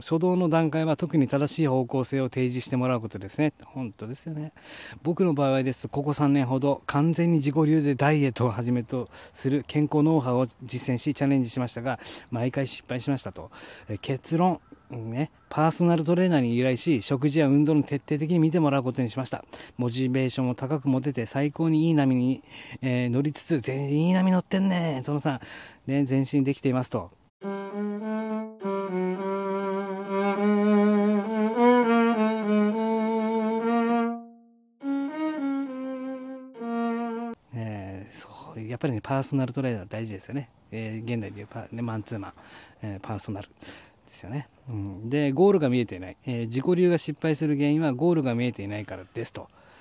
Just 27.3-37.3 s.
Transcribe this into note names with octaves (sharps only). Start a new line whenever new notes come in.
G3
G#3
A3
G3
F#3
G3
G3
G#3
A3
B3
A#3
A3
G#3
A3
A#3
C#4
D#4
C#4
C4
A#3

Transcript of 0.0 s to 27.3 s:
初動の段階は特に正しい方向性を提示してもらうことですね。本当ですよね。僕の場合ですとここ3年ほど完全に自己流でダイエットをはじめとする健康ノウハウを実践しチャレンジしましたが 毎回失敗しましたと、えー、結論。ね、パーソナルトレーナーに依頼し、食事や運動の徹底的に見てもらうことにしました。モチベーションを高く持てて、最高にいい波に、えー、乗りつつ、全然いい波乗ってんね、そのさん。ね、前進できていますと。